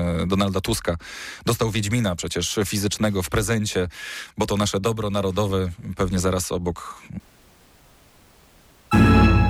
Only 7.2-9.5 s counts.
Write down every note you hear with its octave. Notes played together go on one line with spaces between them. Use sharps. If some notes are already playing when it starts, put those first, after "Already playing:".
A#1 F#2 A2 G#5 E6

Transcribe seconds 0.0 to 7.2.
y, Donalda Tuska, dostał Wiedźmina przecież fizycznego w prezencie, bo to nasze dobro narodowe, pewnie zaraz obok,